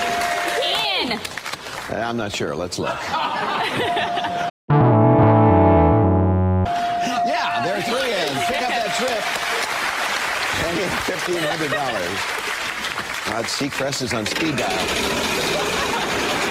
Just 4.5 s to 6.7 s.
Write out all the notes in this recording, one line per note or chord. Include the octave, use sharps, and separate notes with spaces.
D3 E3 A3 D4
B2
A2
B2
B2
A2
F#2
E2
A2
F#2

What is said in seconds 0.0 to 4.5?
In. Uh, I'm not sure. Let's look. yeah,